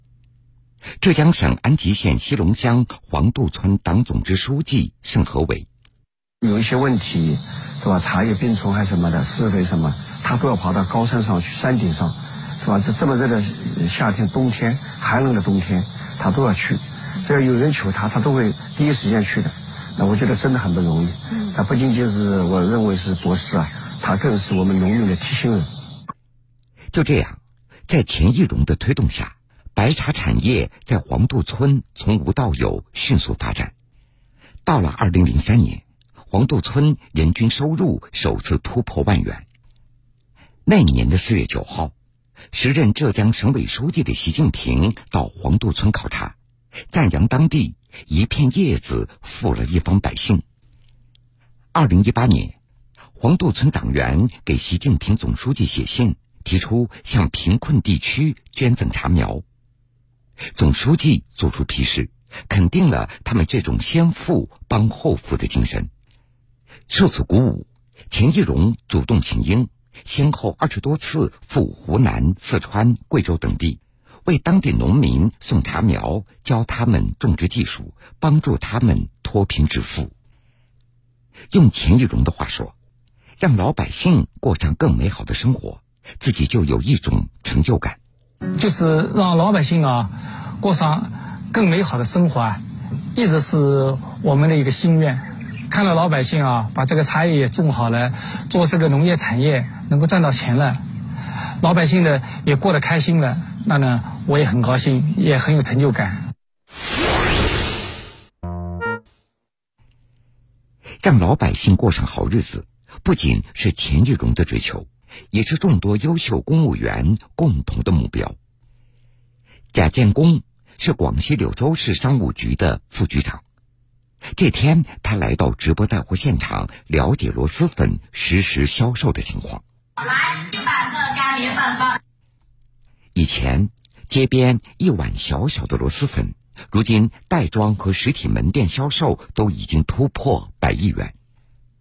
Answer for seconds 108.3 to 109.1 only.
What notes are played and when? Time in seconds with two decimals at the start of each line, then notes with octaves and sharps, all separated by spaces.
108.43 F2
108.81 A2 A#4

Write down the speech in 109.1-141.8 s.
让老百姓过上好日子，不仅是钱志荣的追求，也是众多优秀公务员共同的目标。贾建功是广西柳州市商务局的副局长。这天，他来到直播带货现场，了解螺蛳粉实时销售的情况。来，一百个干米粉吧。以前，街边一碗小小的螺蛳粉，如今袋装和实体门店销售都已经突破百亿元。